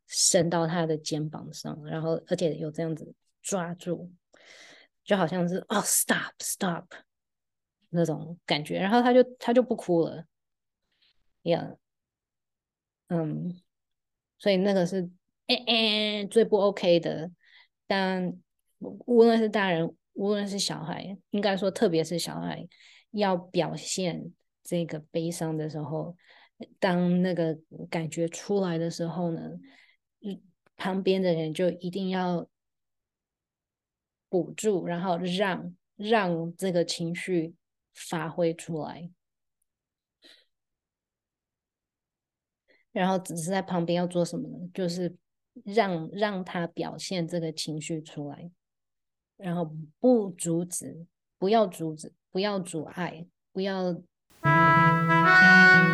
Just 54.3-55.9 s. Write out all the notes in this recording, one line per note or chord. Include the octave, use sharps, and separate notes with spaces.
D3 E4
E3
D3
E3
E4
F#4
F#3
E3